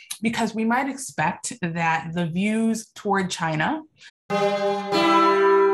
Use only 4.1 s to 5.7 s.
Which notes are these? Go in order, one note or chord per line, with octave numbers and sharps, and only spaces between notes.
G3
G3 E4